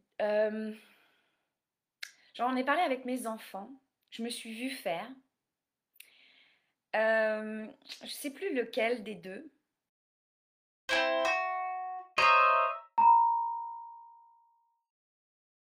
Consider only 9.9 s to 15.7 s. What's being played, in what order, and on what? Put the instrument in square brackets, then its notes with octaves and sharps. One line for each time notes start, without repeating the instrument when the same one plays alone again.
[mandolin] C4 E4 C5
F#4
[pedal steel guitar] C5 C#5 D#5 [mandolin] E5 A#5
[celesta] A#5 B5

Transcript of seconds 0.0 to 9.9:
euh, j'en ai parlé avec mes enfants, je me suis vue faire. Euh, je ne sais plus lequel des deux,